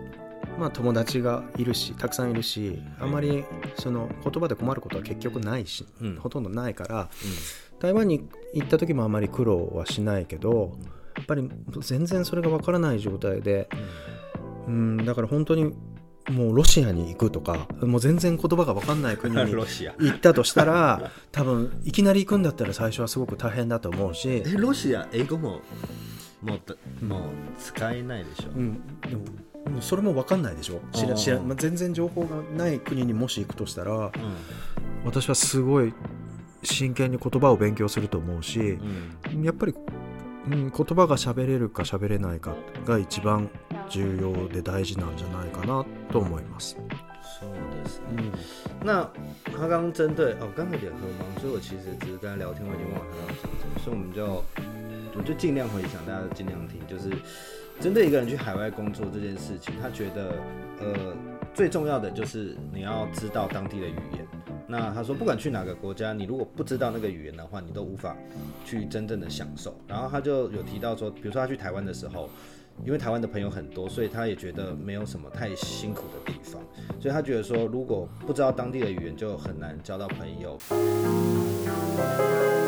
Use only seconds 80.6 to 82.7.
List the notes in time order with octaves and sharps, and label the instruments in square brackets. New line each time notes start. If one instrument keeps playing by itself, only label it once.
[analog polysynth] G#2 [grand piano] F4 G#4
[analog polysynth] F3 A#3
G2
E3 G3
[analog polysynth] C3 [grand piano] C5 E5
[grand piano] G#4 C5
[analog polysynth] E3 G#3
[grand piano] G#4 C5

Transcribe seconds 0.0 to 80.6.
まあ、友達がいるしたくさんいるしあまりその言葉で困ることは結局ないし、うん。ほとんどないから台湾に行った時もあまり苦労はしないけどやっぱり全然それがわからない状態で、うん、だから本当にもうロシアに行くとかもう全然言葉がわかんない国うんに 行ったとしたら多分いきなり行くんだったら最初はすごく大変だと思うし、えロシア英語ももうだもう使えないでしょ？うん、でもうんそれも分かんないでしょ？知ら知ら、まあ、全然情報がない国にもし行くとしたらう私はすごい真剣に言葉を勉強すると思うし、んうん。やっぱり、うん、言葉が喋れるか喋れないかが一番重要で大事なんじゃないかなと思います。そうですねうん那他刚刚针对哦，刚才有点喝忙，所以我其实只是跟他聊天，我已经忘了他刚刚讲什么，所以我们就我就尽量回想，大家尽量听，就是针对一个人去海外工作这件事情，他觉得呃最重要的就是你要知道当地的语言。那他说，不管去哪个国家，你如果不知道那个语言的话，你都无法去真正的享受。然后他就有提到说，比如说他去台湾的时候，因为台湾的朋友很多，所以他也觉得没有什么太辛苦的地方，所以他觉得说，如果不知道当地的语言，就很难交到朋友。